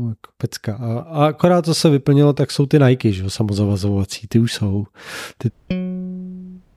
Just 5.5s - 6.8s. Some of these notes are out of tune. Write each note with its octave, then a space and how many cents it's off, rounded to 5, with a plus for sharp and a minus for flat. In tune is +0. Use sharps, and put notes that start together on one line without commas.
F#3 -15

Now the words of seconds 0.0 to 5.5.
bylo jako pecka. A, a akorát to se vyplnilo, tak jsou ty Nike, že jo, samozavazovací, ty už jsou. Ty